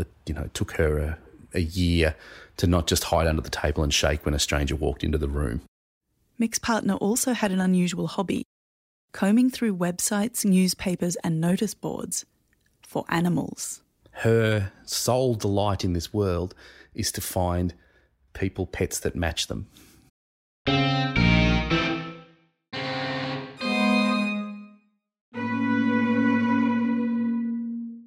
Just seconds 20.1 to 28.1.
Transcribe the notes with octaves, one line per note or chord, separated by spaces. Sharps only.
C#3 C4
A#1 D#3 A#4
E3 A3 C4
C#3 C4
G#3 B3 C5 D#6
A2 A#3 C#4 B4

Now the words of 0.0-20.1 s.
It, you know, it took her a, a year to not just hide under the table and shake when a stranger walked into the room. Mick's partner also had an unusual hobby combing through websites, newspapers, and notice boards for animals. Her sole delight in this world is to find people, pets that match them.